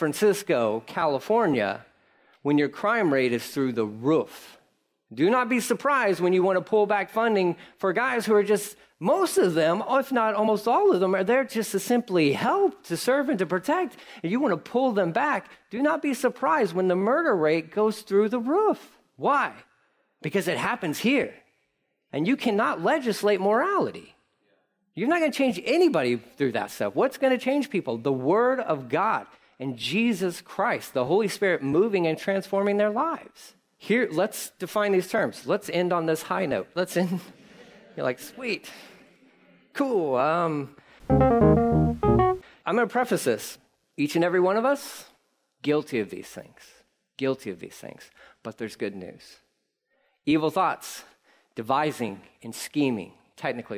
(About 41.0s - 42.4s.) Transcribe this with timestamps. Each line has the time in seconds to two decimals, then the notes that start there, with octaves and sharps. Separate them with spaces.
41.10 C#2 C#3 C4
41.20 C4
41.30 A#3
41.41 D#2 D#3 G#3
41.57 A#3
41.72 D#2 D#3
42.03 C2 A#2 G#4
42.19 F#4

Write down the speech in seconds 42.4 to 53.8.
I'm going to preface this. Each and every one of us, guilty of these things. Guilty of these things. But there's good news. Evil thoughts, devising and scheming, technically